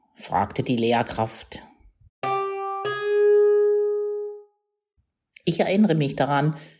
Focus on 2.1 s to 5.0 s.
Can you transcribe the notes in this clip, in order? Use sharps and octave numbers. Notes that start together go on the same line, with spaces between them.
G4
G#4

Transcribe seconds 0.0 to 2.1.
fragte die Lehrkraft.